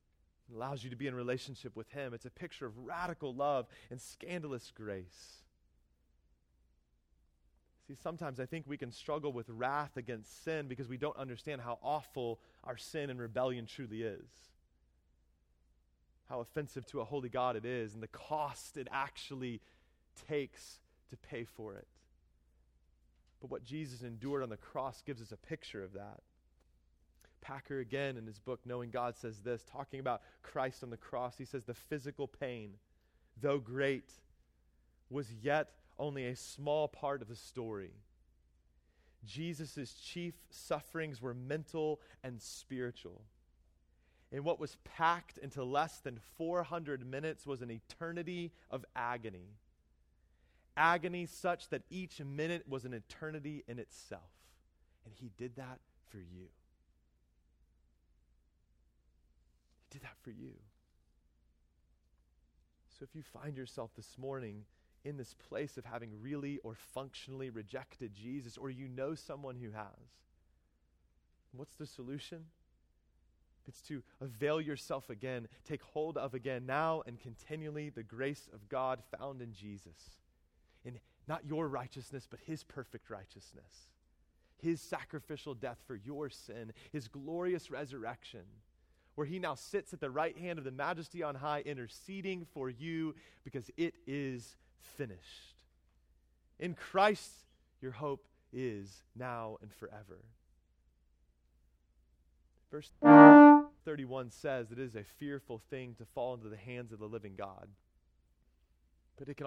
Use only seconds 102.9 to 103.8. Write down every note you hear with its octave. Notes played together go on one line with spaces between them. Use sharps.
D#3 A#3 D4